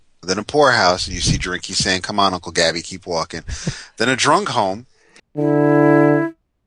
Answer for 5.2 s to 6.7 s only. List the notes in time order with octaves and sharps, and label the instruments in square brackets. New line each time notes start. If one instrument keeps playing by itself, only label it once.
[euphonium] D3 [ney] E4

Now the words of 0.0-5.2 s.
then a poorhouse, and you see Drinky saying, "Come on, Uncle Gabby, keep walking." then a drunk home,